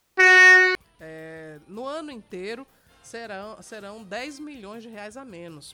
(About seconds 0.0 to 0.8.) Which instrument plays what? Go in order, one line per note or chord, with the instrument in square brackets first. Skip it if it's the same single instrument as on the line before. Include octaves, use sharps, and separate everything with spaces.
[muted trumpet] F#4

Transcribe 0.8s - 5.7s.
é, no ano inteiro serão, serão 10 milhões de reais a menos.